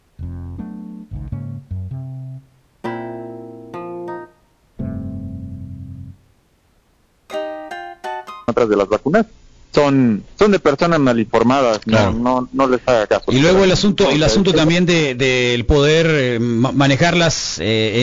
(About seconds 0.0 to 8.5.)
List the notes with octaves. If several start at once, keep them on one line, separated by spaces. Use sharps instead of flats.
F1 F2
F#3 A3 B3 D4
G#1 C#2 G#2
G#2 C#3 A#3 C#4
F#2
C3
A#2 C4 E4
F3
D#4
F1 G2 C3 A3
D#4 G4 C5 D#6
F4 G5
F#4 D#5 F#5 A5
C6 D#6